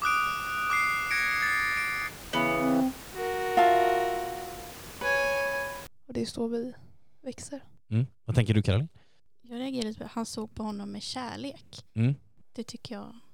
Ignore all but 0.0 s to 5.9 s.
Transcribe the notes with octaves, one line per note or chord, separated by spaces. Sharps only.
D6 D#6 F#6 D7
D6 F#6 C7
G#6 A#6 C#7 D7
A6 C7
D7
C#3 E3 B3
C4
F#4 A#4
F4 E5 A5
B4 C#5 G#5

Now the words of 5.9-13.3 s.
Och det är så vi växer. Mm. Vad tänker du Caroline? Jag reagerade lite på att han såg på honom med kärlek. Mm. Det tycker jag.